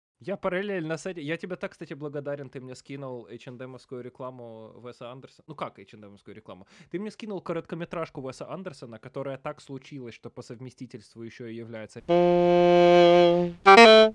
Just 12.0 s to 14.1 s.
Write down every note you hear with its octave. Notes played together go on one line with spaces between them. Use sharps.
F3
G3
A#3
A3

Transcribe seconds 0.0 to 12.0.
Я параллельно с этим... Я тебе так, кстати, благодарен. Ты мне скинул H&M-овскую рекламу Веса Андерсона. Ну как H&M-овскую рекламу? Ты мне скинул короткометражку Веса Андерсона, которая так случилась, что по совместительству еще и является